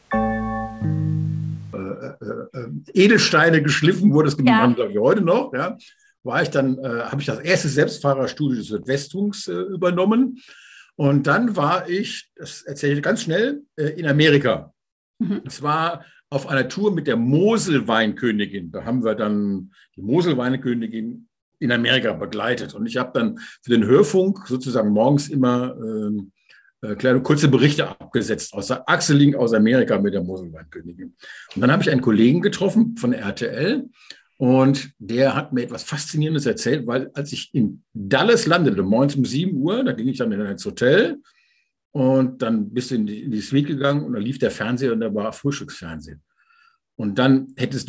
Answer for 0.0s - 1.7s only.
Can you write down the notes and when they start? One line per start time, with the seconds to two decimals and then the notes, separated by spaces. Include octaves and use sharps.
0.11 A1 A3 C#5 G5 C#6 A6
0.81 G#2 D#3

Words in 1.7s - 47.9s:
äh, äh, äh Edelsteine geschliffen wurde. Das gibt ja. man wie heute noch. Ja. War ich dann, äh, habe ich das erste Selbstfahrerstudio des Südwestfunks äh, übernommen. Und dann war ich, das erzähle ich ganz schnell, in Amerika. Mhm. Es war auf einer Tour mit der Moselweinkönigin. Da haben wir dann die Moselweinkönigin in Amerika begleitet. Und ich habe dann für den Hörfunk sozusagen morgens immer ähm, äh, kleine kurze Berichte abgesetzt aus der Axeling aus Amerika mit der Moselweinkönigin. Und dann habe ich einen Kollegen getroffen von RTL und der hat mir etwas Faszinierendes erzählt, weil als ich in Dallas landete, morgens um 7 Uhr, da ging ich dann ins Hotel und dann bist du in die, in die Suite gegangen und da lief der Fernseher und da war Frühstücksfernsehen. Und dann hättest